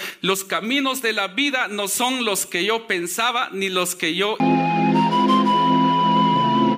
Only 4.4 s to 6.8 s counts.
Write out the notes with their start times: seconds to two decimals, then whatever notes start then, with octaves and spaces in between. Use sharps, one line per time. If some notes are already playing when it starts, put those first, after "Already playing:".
Already playing: E3 G#3 C4 F4 G#5
4.93 A#5
5.11 B5
5.28 C6
5.45 B5
6.29 C#3 E3 A3 C4 F4